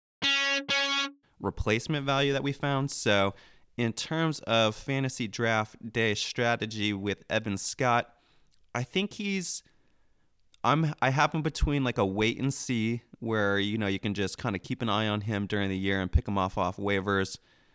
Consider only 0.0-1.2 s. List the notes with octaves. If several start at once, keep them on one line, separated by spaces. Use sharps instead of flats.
C#4
C#4